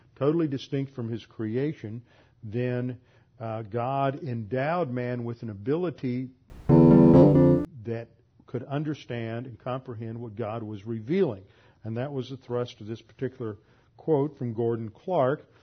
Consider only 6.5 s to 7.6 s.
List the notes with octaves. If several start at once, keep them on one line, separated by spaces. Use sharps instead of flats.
E2 D3
G3
F2 D3
G2
F2 D4